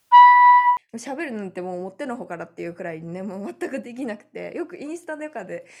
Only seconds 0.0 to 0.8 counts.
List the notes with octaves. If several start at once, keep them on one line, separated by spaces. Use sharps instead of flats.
B5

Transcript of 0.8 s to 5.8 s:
喋るなんてもうもってのほかだっていうくらいねもう全くできなくてよくインスタとかで